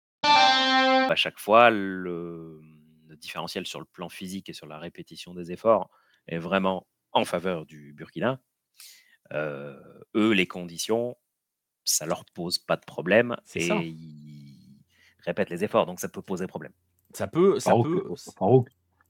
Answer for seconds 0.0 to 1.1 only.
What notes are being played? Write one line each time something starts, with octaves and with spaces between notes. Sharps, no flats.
D4
C4